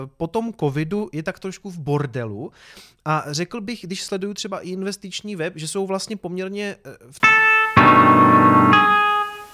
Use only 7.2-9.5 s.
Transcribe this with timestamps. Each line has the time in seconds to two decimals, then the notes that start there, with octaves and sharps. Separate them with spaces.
7.24 A4
7.77 G2 B2 D#3 G3 A3 C#4
8.73 G#4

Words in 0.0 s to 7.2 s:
po tom covidu je tak trošku v bordelu. A řekl bych, když sleduju třeba i investiční web, že jsou vlastně poměrně eh, v